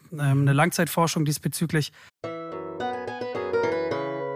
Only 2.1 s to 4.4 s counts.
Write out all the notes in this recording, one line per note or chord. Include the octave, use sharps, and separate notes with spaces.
E3 E5
F#2
B3 F#5
G#5
B3 G#5
B4
F#2 G#4
A#4
E3
B4
C#3 B4